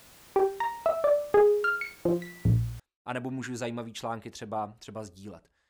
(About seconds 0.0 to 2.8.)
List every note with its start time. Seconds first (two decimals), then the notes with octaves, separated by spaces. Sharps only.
0.36 G4
0.60 A#5
0.86 E5
1.04 D5
1.34 G#4
1.64 F6
1.81 C#7
2.05 F3
2.22 B6
2.45 A#1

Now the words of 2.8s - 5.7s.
anebo můžu zajímavé články třeba, třeba sdílet.